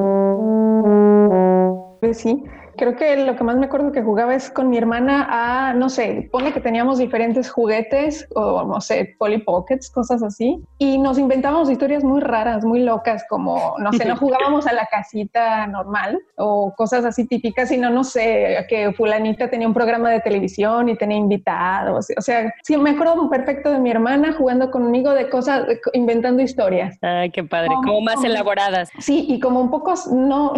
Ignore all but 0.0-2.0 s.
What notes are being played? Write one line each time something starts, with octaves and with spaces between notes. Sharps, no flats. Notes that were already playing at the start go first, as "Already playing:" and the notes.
Already playing: G3
A3
G#3
F#3